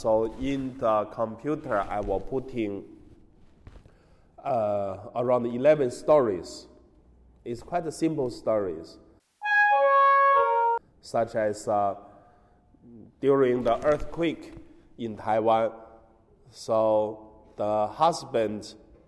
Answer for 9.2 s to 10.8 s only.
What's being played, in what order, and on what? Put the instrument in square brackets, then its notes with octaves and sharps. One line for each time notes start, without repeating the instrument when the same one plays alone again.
[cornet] G#5
C#5
A#4